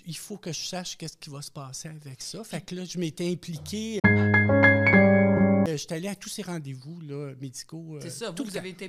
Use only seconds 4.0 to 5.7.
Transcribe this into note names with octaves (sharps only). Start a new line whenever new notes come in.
G#2 G#6 C7
G#6 C7
C#4
G#6 C7
C#7
G3 G#6 C7
G3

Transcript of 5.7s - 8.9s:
euh, j'étais allé à tous ces rendez-vous là, médicaux. euh, C'est ça, tout vous, le vous avez été